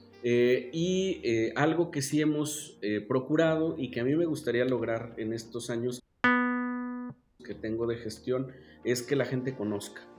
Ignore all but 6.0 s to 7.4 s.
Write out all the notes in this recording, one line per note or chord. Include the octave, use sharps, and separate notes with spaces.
B3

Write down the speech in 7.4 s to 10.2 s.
que tengo de gestión es que la gente conozca,